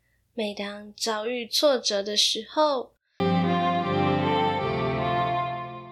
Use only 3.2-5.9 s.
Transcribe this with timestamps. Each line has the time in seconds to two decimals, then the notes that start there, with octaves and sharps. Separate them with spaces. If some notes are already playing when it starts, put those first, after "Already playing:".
Already playing: G2 F3 C4 G4
3.44 F4
3.82 G2 D3 F3 C4 G4
4.20 A4
4.59 D2 C3 F3 A3 G4
4.98 F4